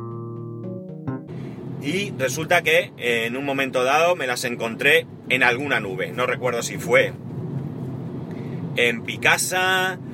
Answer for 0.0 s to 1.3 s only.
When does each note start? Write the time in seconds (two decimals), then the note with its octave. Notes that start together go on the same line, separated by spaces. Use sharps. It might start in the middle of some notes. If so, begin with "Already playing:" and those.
Already playing: A#2 G#3
0.11 D#3
0.36 D#3
0.64 F#3
0.89 D#3
1.07 C3